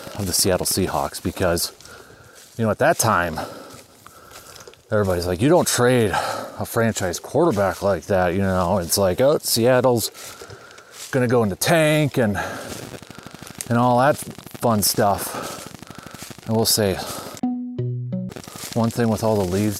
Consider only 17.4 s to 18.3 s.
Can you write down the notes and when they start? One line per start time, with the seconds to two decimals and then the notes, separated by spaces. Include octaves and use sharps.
17.43 B3
17.78 B2
18.12 F#3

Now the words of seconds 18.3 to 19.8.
one thing with all the leaves